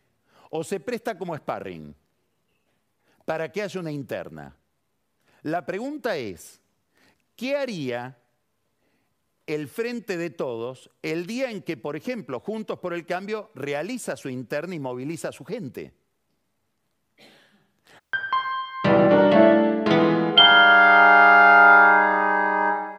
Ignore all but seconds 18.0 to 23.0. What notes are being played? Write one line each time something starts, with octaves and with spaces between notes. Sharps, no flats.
G6
C6
C#2 B2 E3 G3
D4 F#4 A#4 D5
A3 E4 C#5 F5
E3 G#3 B3 F4
G3 D#4 G#4 F5 G7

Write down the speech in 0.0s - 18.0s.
O se presta como sparring para que haya una interna. La pregunta es, ¿qué haría el Frente de Todos el día en que, por ejemplo, Juntos por el Cambio realiza su interna y moviliza a su gente?